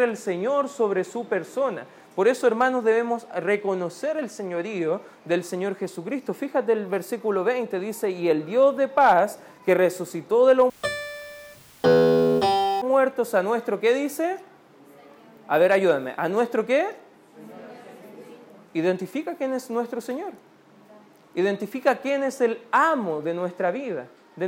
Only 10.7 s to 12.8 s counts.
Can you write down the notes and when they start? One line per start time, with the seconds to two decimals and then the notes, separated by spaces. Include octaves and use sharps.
10.84 D5
11.84 E2
12.42 G3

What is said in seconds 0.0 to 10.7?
el Señor sobre su persona. Por eso, hermanos, debemos reconocer el señorío del Señor Jesucristo. Fíjate el versículo 20, dice, y el Dios de paz que resucitó de los